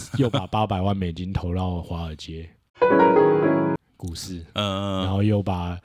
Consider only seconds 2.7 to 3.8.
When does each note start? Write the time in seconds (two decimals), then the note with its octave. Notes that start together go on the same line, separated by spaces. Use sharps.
2.82 B4
2.90 G#3 C#4 E4
2.99 A#4
3.16 D#3 G#4
3.42 G#3 C#4 E4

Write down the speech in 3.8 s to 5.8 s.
股市，然嗯。后又把